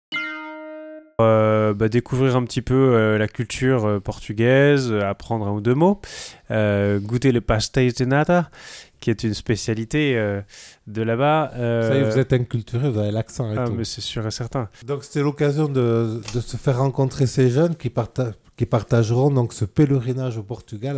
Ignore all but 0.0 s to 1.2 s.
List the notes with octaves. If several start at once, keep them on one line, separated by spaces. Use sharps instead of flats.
D#4 F6 C7 F#7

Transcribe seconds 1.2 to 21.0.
euh, bah, découvrir un petit peu euh, la culture euh, portugaise, apprendre un ou deux mots, goûter le pastéis de nata, qui est une spécialité de là-bas. Ça y est, vous êtes inculturé, vous avez l'accent et ah, tout. mais c'est sûr et certain. Donc c'était l'occasion de, de se faire rencontrer ces jeunes qui partagent qui partageront donc ce pèlerinage au Portugal